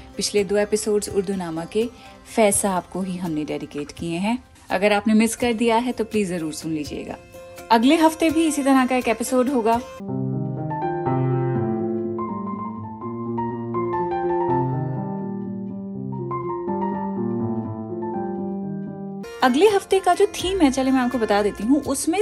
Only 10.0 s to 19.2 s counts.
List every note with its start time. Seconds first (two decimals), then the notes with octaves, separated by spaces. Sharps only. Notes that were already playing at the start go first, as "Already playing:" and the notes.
Already playing: G3
10.08 C3
10.33 D#3
10.57 D#3
10.70 A5
10.82 F3 G5
11.06 C3
11.31 F3
11.55 A2
11.79 F3
12.04 A2
12.18 C6
12.28 G3 A#5
12.47 C6
12.52 A2
12.59 C6
12.64 A#5
12.77 A2
12.83 A5
13.01 A#2 C6
13.26 A#2
13.38 A#5
13.50 A#2
13.74 F3 C6
13.93 A5
13.99 F3
14.11 G5
14.23 F3
14.29 A5
14.40 A#5
14.48 C3 A5
14.73 D#3
14.96 G3
15.21 A#2
15.45 G3
15.70 G3
15.94 C3
16.12 A#5
16.18 F3
16.31 C6
16.43 F3
16.49 A#5
16.67 G3 A5
16.81 A#5
16.92 G3 A5
17.16 A#2
17.40 A2
17.65 A2
17.89 F3
18.02 A5
18.14 G3 G5
18.38 G3
18.63 D#3
18.87 G3